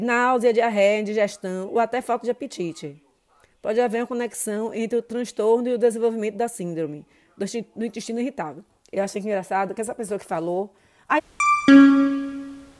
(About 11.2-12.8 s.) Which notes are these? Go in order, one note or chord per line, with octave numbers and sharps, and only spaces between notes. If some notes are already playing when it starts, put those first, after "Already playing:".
D6
C#4